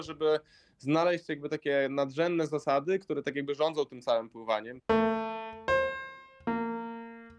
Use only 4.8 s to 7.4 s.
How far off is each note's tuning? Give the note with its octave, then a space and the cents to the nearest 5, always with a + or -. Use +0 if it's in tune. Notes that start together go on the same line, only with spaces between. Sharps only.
A3 +20
C5 +30
A#3 -20